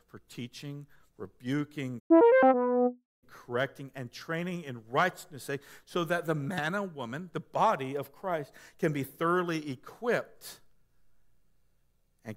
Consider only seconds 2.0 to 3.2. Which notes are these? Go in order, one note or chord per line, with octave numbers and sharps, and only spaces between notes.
E4
A#4
C5
C4
B3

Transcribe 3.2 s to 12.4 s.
correcting, and training in righteousness, so that the man and woman, the body of Christ, can be thoroughly equipped and